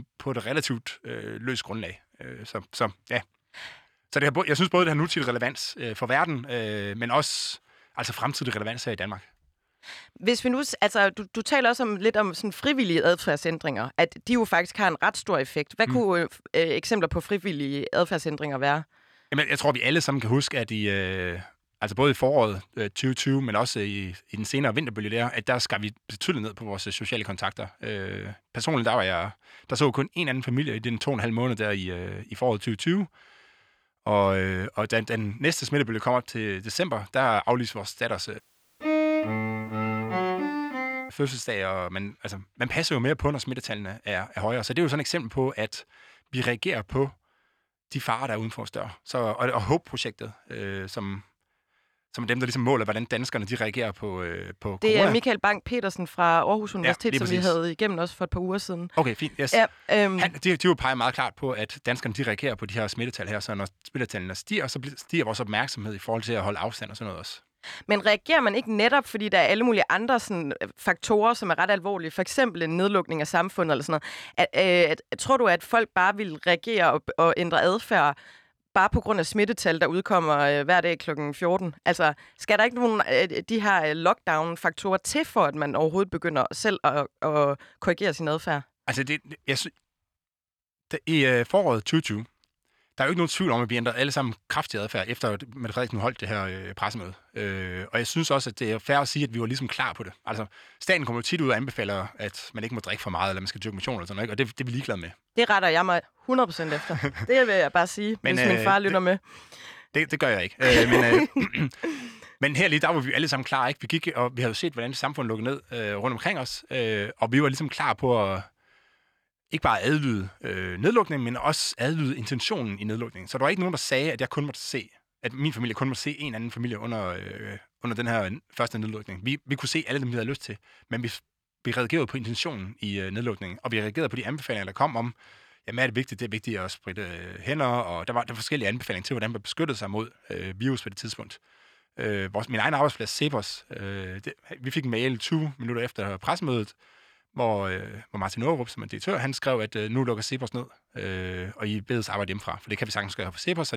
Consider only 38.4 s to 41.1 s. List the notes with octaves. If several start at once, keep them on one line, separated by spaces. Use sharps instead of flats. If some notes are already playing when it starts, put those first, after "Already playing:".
D#4
A2
A2
F#3
D4
C4